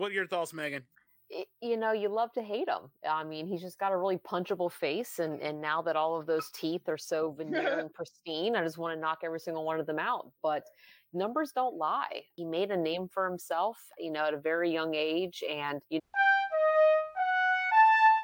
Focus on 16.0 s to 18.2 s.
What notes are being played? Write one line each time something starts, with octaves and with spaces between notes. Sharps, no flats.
G5
D#5
F#5
A5